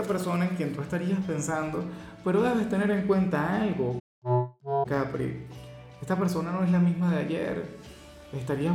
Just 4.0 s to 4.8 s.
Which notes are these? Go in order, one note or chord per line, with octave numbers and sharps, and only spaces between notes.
B2
C#3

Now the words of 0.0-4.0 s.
persona en quien tú estarías pensando, pero debes tener en cuenta algo,